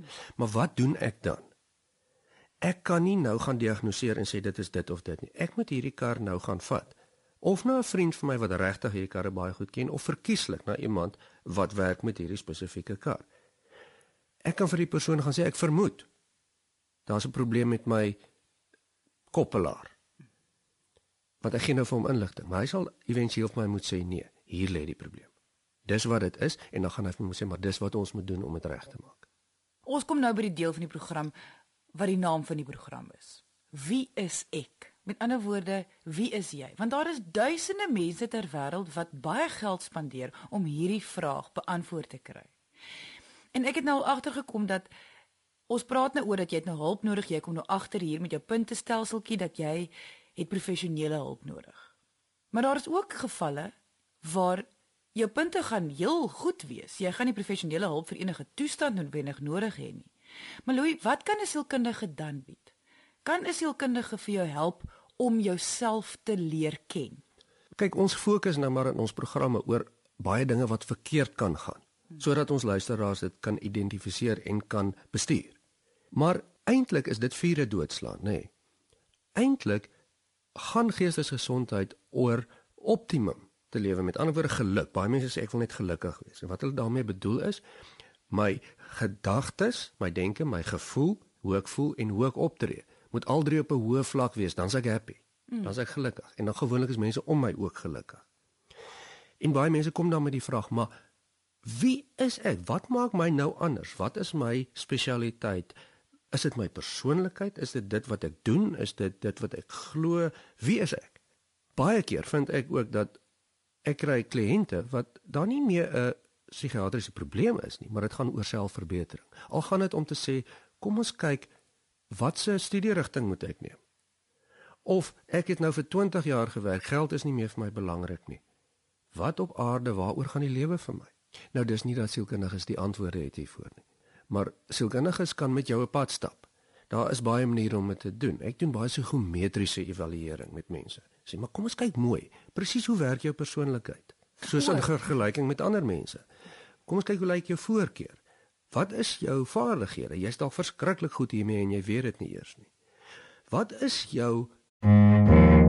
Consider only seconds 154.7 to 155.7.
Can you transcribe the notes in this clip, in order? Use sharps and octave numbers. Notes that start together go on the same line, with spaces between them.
G#2
D#2 F3